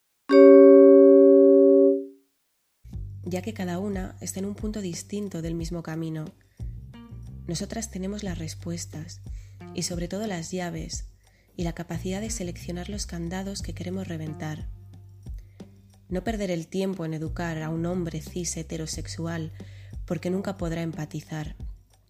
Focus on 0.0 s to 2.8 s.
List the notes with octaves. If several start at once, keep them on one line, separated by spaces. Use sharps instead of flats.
C#4 G4 C#5